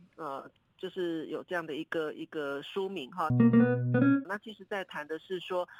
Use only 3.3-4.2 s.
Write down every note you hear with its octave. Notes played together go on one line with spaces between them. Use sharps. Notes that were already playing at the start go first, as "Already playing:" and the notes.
Already playing: B2
A#3
A#3
B3
B3
C#4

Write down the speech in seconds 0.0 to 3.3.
呃。就是有这样的一个一个书名哈。